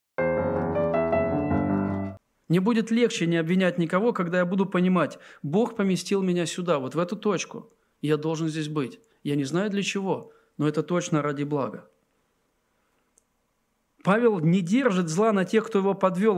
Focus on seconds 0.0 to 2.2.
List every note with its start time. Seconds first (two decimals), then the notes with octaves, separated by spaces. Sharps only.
0.18 E2 C5
0.37 F#1
0.56 E2
0.75 E2 D5
0.94 E2 E5
1.12 F#1 E5
1.32 D3
1.50 G1
1.69 G2
1.88 G2